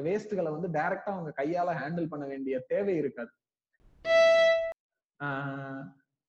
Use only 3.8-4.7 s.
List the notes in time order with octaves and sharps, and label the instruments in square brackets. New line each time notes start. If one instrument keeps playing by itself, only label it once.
[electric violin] E5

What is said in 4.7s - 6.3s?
ஆஹ்